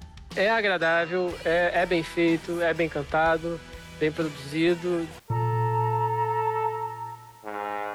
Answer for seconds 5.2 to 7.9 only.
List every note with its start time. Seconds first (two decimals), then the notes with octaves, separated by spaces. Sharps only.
5.30 A#2 A4 A#5
7.44 G#2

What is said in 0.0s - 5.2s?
É agradável, é, é bem feito, é bem cantado, bem produzido.